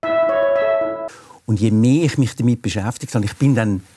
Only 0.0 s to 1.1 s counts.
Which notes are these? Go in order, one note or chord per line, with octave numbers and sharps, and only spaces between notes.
E4 E5
E4
C#5
C#5
E5
A4
E4